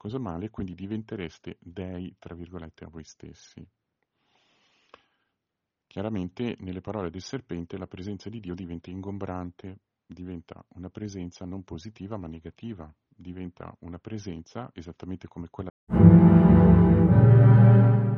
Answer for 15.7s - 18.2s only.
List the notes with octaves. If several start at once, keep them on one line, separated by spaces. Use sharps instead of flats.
D2 G2 E3 F3 A3
A#2 C#3 G3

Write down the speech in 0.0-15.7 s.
cosa è male, quindi diventereste dei, tra virgolette, a voi stessi. Chiaramente nelle parole del serpente la presenza di Dio diventa ingombrante, diventa una presenza non positiva ma negativa, diventa una presenza esattamente come quella